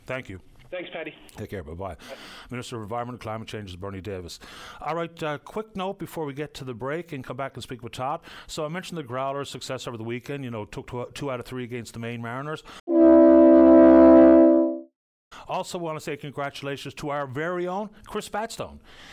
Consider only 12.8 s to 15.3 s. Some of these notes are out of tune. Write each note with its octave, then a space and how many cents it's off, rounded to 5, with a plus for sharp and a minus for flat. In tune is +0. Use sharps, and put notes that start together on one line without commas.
C4 +0 E4 +0 D5 +0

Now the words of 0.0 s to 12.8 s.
Thank you. Thanks, Paddy. Take care. Bye bye. Minister of Environment and Climate Change is Bernie Davis. All right, uh, quick note before we get to the break and come back and speak with Todd. So I mentioned the Growlers' success over the weekend. You know, took two, two out of three against the Maine Mariners.